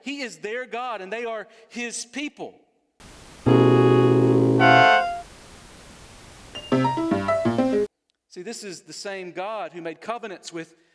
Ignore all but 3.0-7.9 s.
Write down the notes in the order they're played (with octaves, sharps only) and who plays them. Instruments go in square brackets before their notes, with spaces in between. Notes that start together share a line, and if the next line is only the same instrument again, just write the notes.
[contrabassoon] A1 [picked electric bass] B2 [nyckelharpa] F#4 G#4
[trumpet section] A3 C5 F#5 [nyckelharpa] F5
[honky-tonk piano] F7
C3
A#5
E4
G2
E5
A#2
C4
G#3